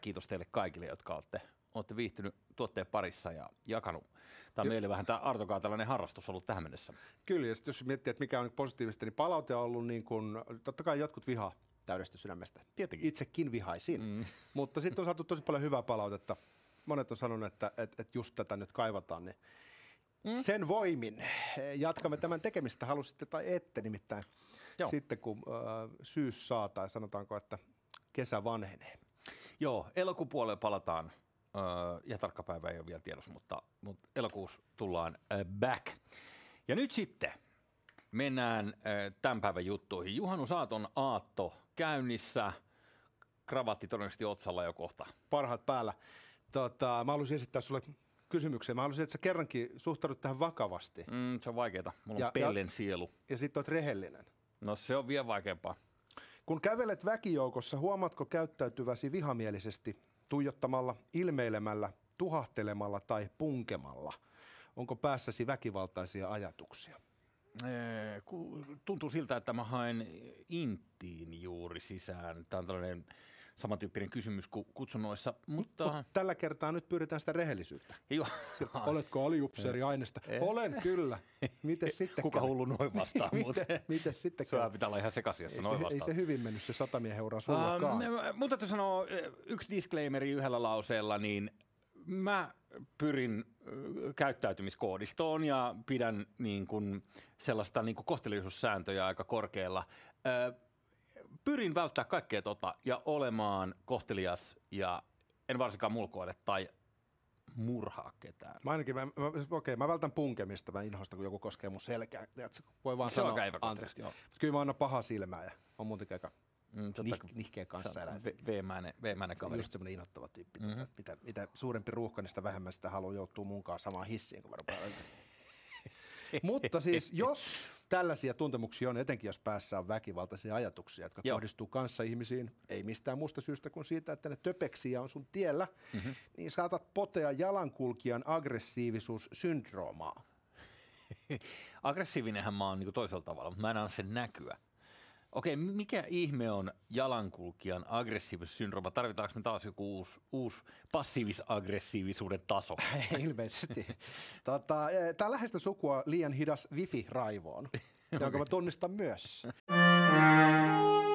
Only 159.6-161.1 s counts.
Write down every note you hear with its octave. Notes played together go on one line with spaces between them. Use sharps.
F3 D5
D#3
G#4